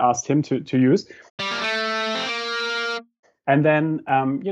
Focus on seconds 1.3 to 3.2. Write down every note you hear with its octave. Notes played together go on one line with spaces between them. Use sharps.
G3
A#3
A3
C4
A#3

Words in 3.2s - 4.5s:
and then um, you